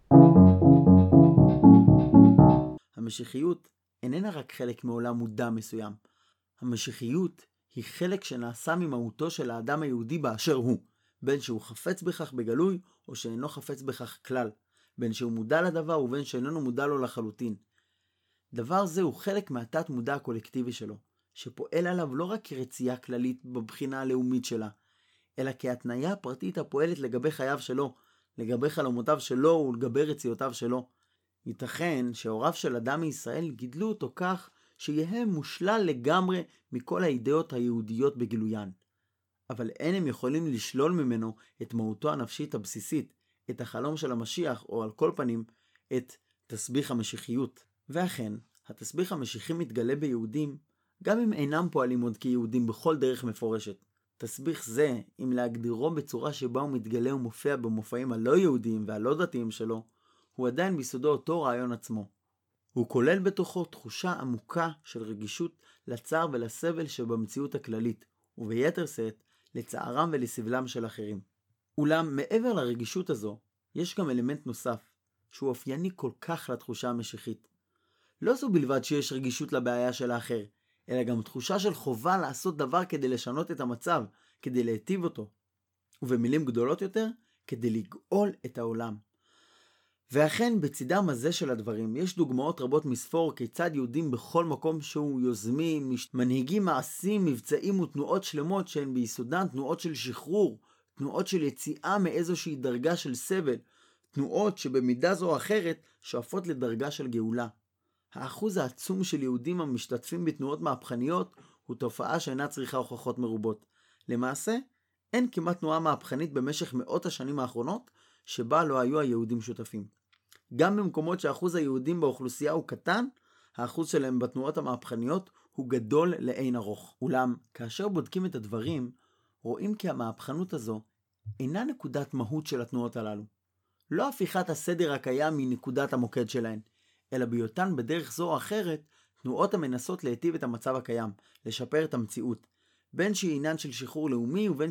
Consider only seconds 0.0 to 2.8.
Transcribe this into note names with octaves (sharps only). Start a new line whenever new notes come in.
C#3 E3
F#2
C#3 E3
F#2
C#3 E3
B1
A2 F#3 C#4
B1
A2 F#3 C#4
B1